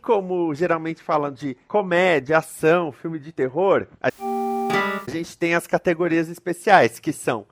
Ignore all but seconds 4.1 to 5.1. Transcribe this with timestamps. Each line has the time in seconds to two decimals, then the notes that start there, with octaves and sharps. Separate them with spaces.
4.20 A#3 G4 G5
4.70 G3 G#3